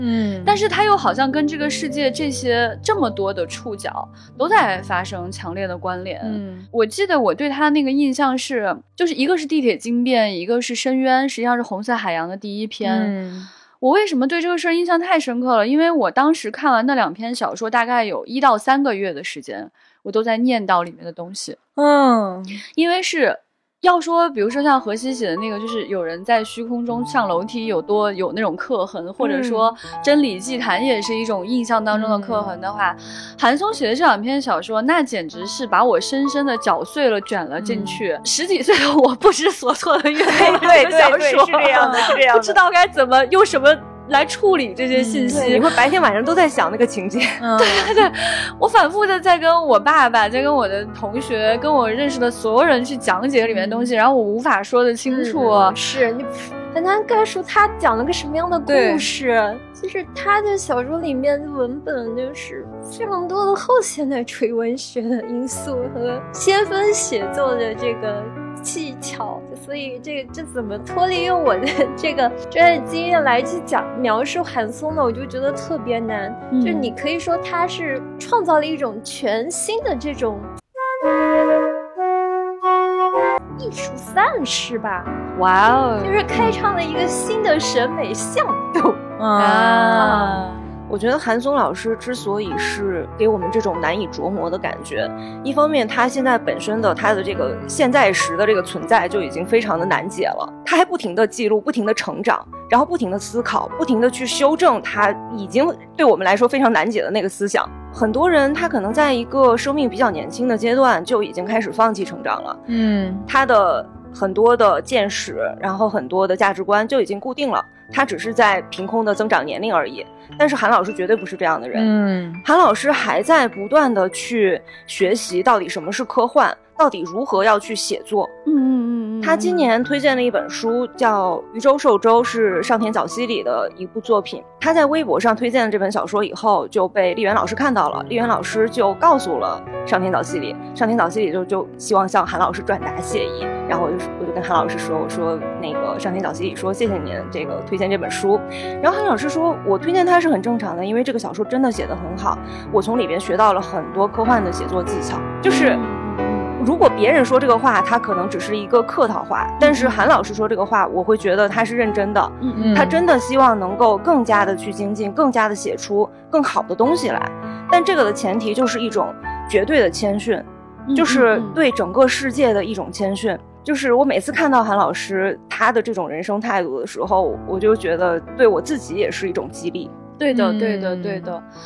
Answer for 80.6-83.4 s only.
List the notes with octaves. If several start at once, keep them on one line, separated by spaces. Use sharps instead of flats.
C5
D#4 B4 C#5 D#5
F#4
F#4 C#6
F4 G4 C5 A#5